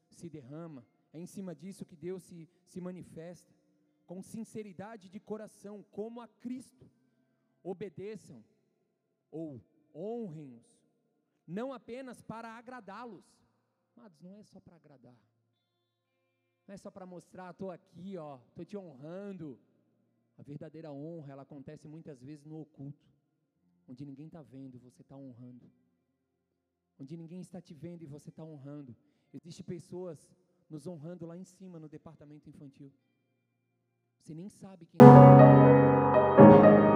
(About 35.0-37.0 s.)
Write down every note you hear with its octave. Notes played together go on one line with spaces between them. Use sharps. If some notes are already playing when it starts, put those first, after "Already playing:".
Already playing: F#1 F#2 C#3 G#3 B3 B4
C#5
D#5
B4
D#5
A#1 G#2 D#3 C#5
D#5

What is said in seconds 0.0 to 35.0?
se derrama. É em cima disso que Deus se, se manifesta. Com sinceridade de coração, como a Cristo. Obedeçam ou honrem-os. Não apenas para agradá-los. Amados, não é só para agradar. Não é só para mostrar, estou aqui, ó, estou te honrando. A verdadeira honra, ela acontece muitas vezes no oculto onde ninguém está vendo, você está honrando. Onde ninguém está te vendo e você está honrando. Existem pessoas nos honrando lá em cima no departamento infantil. Você nem sabe quem